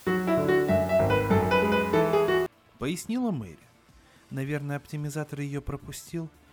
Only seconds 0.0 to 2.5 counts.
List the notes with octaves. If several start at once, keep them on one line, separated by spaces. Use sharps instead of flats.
F#3 F#4
E4
D3
F#4
F#2 E5
E5
G#1
B4
F#2 A4
B4
G#3
B4
E3 A4
G#4
F#4